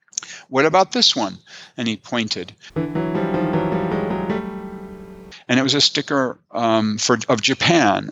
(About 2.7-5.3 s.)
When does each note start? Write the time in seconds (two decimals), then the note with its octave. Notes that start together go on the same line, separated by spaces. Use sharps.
2.76 D3 E3
2.95 E3 F#3
3.14 F3 G3
3.34 D#3 F3
3.53 E3 F#3
3.72 F3 G3
3.91 F#3 G#3
4.10 F#3 G#3
4.30 G3 A3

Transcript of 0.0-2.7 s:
What about this one? And he pointed,